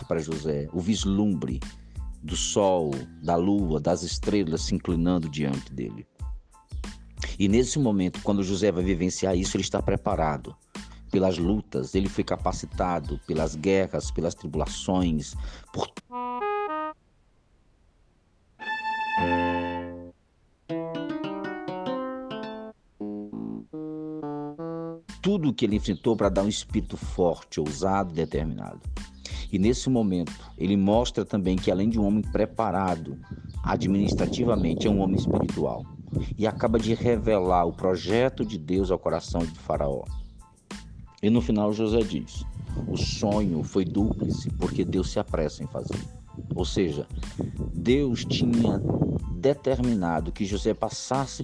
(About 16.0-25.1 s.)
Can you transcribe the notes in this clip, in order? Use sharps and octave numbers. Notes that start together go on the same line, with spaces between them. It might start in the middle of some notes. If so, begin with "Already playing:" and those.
B3
G#4
D#4
A5
F2
E3
D4
D#4
G3
F#4
F#3
C4
A3
A5
G#2
A1
D#3
D3
E3